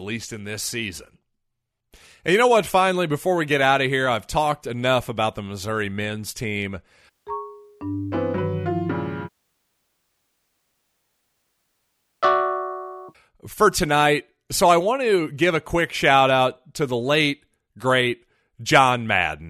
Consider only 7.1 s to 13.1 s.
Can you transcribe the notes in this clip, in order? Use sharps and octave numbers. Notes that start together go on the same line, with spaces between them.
G#4 A#5 C#6
G2 D4
E3 B3 C4
G2 D#3 E3 F#3 B4
F3 E4 F4
C#2 A#2 C#3
F#4 D5 E5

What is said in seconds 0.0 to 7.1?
least in this season. And you know what? Finally, before we get out of here, I've talked enough about the Missouri men's team